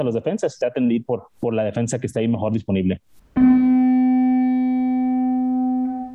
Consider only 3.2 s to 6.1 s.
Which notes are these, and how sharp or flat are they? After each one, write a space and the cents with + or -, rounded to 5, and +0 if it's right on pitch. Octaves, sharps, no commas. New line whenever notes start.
C4 -45